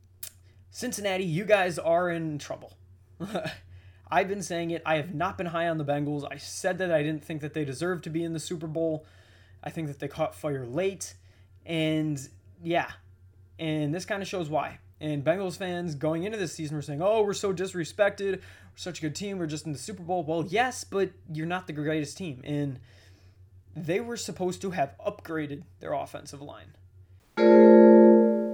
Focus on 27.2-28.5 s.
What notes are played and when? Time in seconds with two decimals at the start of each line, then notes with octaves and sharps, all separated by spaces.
27.37 A3 F4 G#4 A#4 C5 D5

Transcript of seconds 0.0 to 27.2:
Cincinnati, you guys are in trouble. I've been saying it. I have not been high on the Bengals. I said that I didn't think that they deserved to be in the Super Bowl. I think that they caught fire late. And yeah, and this kind of shows why. And Bengals fans going into this season were saying, oh, we're so disrespected. We're such a good team. We're just in the Super Bowl. Well, yes, but you're not the greatest team. And they were supposed to have upgraded their offensive line.